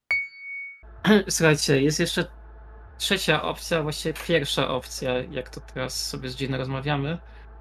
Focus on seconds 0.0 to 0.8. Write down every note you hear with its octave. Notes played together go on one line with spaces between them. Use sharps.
C#7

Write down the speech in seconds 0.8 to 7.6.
Słuchajcie, jest jeszcze trzecia opcja, właściwie pierwsza opcja, jak to teraz sobie z Gino rozmawiamy.